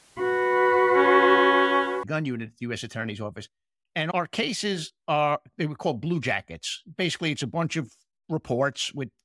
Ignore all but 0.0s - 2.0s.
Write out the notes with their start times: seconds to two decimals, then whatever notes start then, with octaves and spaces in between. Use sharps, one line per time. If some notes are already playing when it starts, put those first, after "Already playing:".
0.20 F#4 B4
0.96 C#4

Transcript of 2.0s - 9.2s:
gun unit at the U.S. Attorney's Office. And our cases are, they were called blue jackets. Basically, it's a bunch of reports with